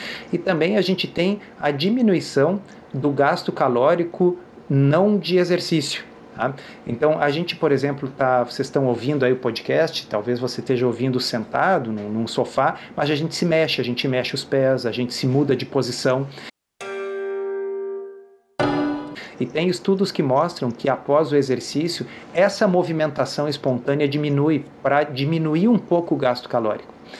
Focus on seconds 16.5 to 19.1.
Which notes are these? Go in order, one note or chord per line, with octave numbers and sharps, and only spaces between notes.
G3 A#3
B2 D4 G#4 B4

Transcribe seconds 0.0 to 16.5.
E também a gente tem a diminuição do gasto calórico não de exercício. Tá? Então, a gente, por exemplo, tá, vocês estão ouvindo aí o podcast, talvez você esteja ouvindo sentado num, num, sofá, mas a gente se mexe, a gente mexe os pés, a gente se muda de posição.